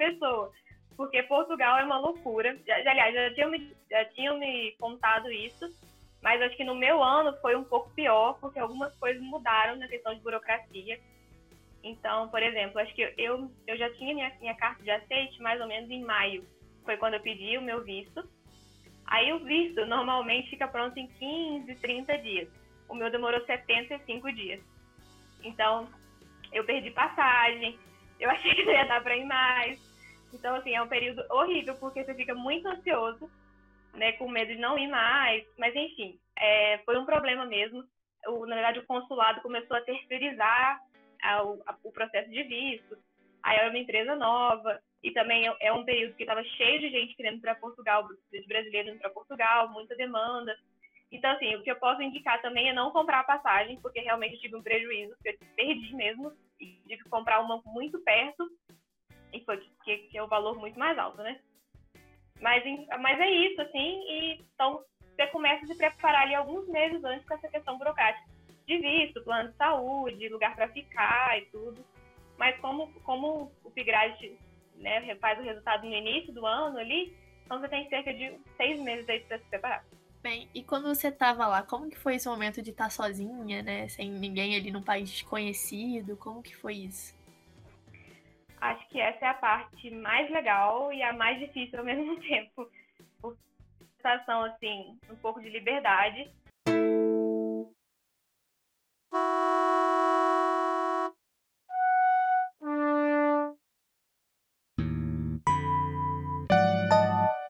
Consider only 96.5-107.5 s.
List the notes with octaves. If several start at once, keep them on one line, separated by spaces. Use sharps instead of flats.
A3 E4
E4 F#4
F#5
D4
D#2 A2
F2 D3 B5
G#2 F3 F#3 D5 F#5
D#5 A5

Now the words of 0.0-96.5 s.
pessoa. Porque Portugal é uma loucura. Já, aliás, já tinham, me, já tinham me contado isso, mas acho que no meu ano foi um pouco pior, porque algumas coisas mudaram na questão de burocracia. Então, por exemplo, acho que eu, eu já tinha minha, minha carta de aceite mais ou menos em maio. Foi quando eu pedi o meu visto. Aí o visto normalmente fica pronto em 15, 30 dias. o meu demorou 75 dias. Então, eu perdi passagem, eu achei que não ia dar para ir mais. Então, assim, é um período horrível, porque você fica muito ansioso, né, com medo de não ir mais. Mas, enfim, é, foi um problema mesmo. O, na verdade, o consulado começou a terceirizar a, a, o processo de visto. Aí era uma empresa nova. E também é, é um período que estava cheio de gente querendo para Portugal, de brasileiros para Portugal, muita demanda. Então, assim, o que eu posso indicar também é não comprar passagem, porque realmente eu tive um prejuízo, porque eu perdi mesmo, e tive que comprar uma muito perto, e foi que, que é o valor muito mais alto, né? Mas, mas é isso, assim, e então você começa a se preparar ali alguns meses antes com essa questão burocrática de visto, plano de saúde, lugar para ficar e tudo. Mas como, como o PIGRAD né, faz o resultado no início do ano ali, então você tem cerca de seis meses aí para se preparar. Bem, e quando você estava lá, como que foi esse momento de estar sozinha, né, sem ninguém ali no país desconhecido? Como que foi isso? Acho que essa é a parte mais legal e a mais difícil ao mesmo tempo. Por sensação assim, um pouco de liberdade,